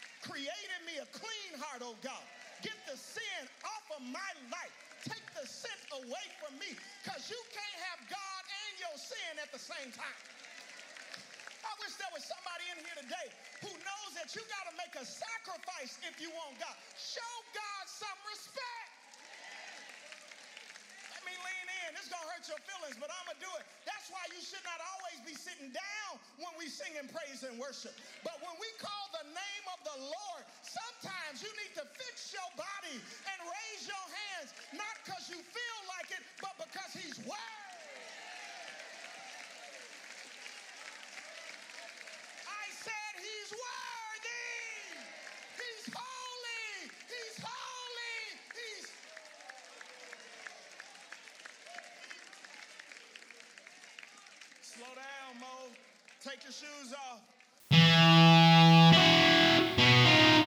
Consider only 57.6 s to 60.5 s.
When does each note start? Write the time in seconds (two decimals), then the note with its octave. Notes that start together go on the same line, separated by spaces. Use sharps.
57.72 E3
58.93 E4 F#4
59.78 B2 B3
60.06 D#4 F4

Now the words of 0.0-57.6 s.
create in me a clean heart, oh God. Get the sin off of my life. Take the sin away from me because you can't have God and your sin at the same time wish there was somebody in here today who knows that you got to make a sacrifice if you want God. Show God some respect. Let me lean in. This gonna hurt your feelings, but I'm gonna do it. That's why you should not always be sitting down when we sing and praise and worship. But when we call the name of the Lord, sometimes you need to fix your body and raise your hands, not because you feel like it, but because He's worthy. I said He's worthy. He's holy. He's holy. He's Slow down, Mo. Take your shoes off.